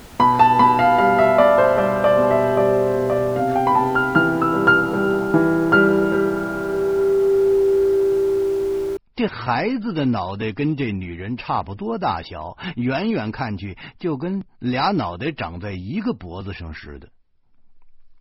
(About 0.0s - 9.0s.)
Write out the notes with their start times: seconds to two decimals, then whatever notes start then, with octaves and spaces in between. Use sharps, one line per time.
0.19 B2 B5
0.39 A5
0.59 B2 B5
0.79 F5
0.98 G3 F5
1.19 E5
1.38 B2 D5
1.58 C5
1.77 G3 D5
2.04 D5
2.18 B2
2.31 E5
2.57 G3 D5
2.96 B2
3.10 D5
3.36 C3 F5
3.55 G5
3.67 B5
3.75 C3 A5
3.95 F6
4.15 E3 F6
4.42 E6
4.54 G3
4.67 F6
4.93 G3
5.34 E3
5.72 G3 F6
6.12 G3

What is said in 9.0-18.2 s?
这孩子的脑袋跟这女人差不多大小，远远看去就跟俩脑袋长在一个脖子上似的。